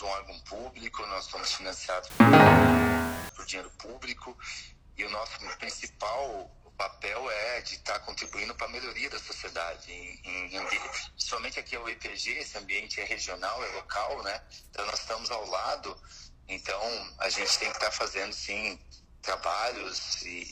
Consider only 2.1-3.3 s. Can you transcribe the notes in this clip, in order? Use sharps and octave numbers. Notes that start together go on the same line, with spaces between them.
A#2
C#3
D#3
G#2
E2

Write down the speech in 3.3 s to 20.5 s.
por dinheiro público e o nosso principal papel é de estar tá contribuindo para a melhoria da sociedade. Em, em, somente aqui é o EPG, esse ambiente é regional, é local, né? Então nós estamos ao lado, então a gente tem que estar tá fazendo sim trabalhos e,